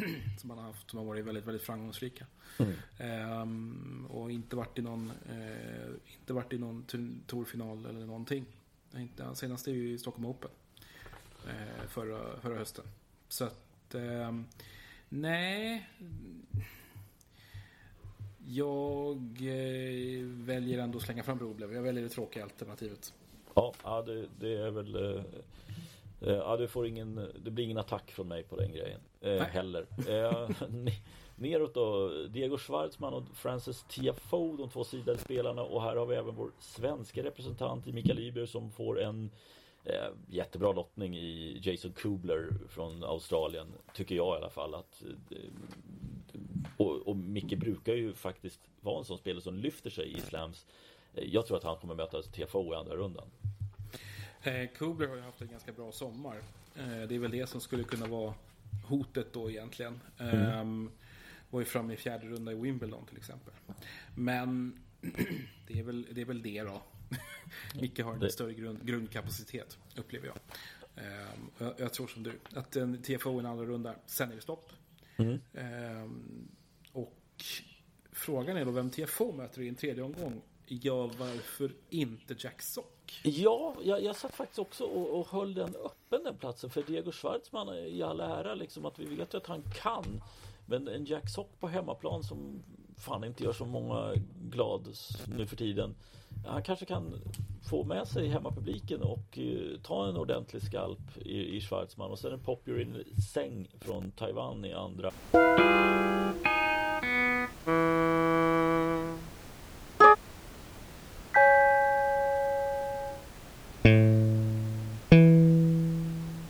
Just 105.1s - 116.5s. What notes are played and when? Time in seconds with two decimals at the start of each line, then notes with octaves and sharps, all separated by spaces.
105.34 E4 B4 F5
105.58 G3 F4 G#4
106.46 D#4 G#5
107.03 B3
107.67 E3
110.00 G#4 D5
111.34 C#5 G#5 G6 B6
113.85 A2
115.12 E3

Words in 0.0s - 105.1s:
som han har haft, som har varit väldigt, väldigt framgångsrika. Mm. Ehm, och inte varit i någon, eh, inte varit i någon tourfinal eller någonting. Inte, senast är ju i Stockholm Open. Eh, förra, förra hösten. Så att, eh, nej. Jag eh, väljer ändå att slänga fram Roblev. Jag väljer det tråkiga alternativet. Ja, det, det är väl... Eh, ja, du får ingen, det blir ingen attack från mig på den grejen eh, heller. Eh, neråt då, Diego Schwartzman och Francis Tiafoe, de två sidade spelarna. Och här har vi även vår svenska representant i Mikael Iber som får en Eh, jättebra lottning i Jason Kubler från Australien Tycker jag i alla fall att eh, och, och Micke brukar ju faktiskt vara en sån spelare som lyfter sig i slams. Eh, Jag tror att han kommer möta TFO i andra rundan. Eh, Kubler har ju haft en ganska bra sommar. Eh, Det är väl det som skulle kunna vara hotet då egentligen. Mm. Ehm, var ju framme i fjärde runda i Wimbledon till exempel. Men det är väl det, är väl det då Micke har en det... större grund, grundkapacitet, upplever jag. Um, jag. jag. tror som du, att en TFO en andra runda, sen är det stopp. Mm. Um, och frågan är då vem TFO möter i en tredje omgång. Ja, varför inte Jack Sock? Ja, jag, jag satt faktiskt också och, och höll den öppen den platsen för Diego Schwartzman i all ära liksom att vi vet att han kan men en Jack Sock på hemmaplan som fan inte gör så många glad nu för tiden. Han kanske kan få med sig hemmapubliken och uh, ta en ordentlig skalp i, i Schwarzman och sen en Popular Säng från Taiwan i andra.